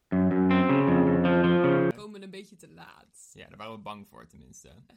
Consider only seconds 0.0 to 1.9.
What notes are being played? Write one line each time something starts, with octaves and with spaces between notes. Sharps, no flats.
F#2
F#2
C4
C#3
F2
F2
F3
F3
C#3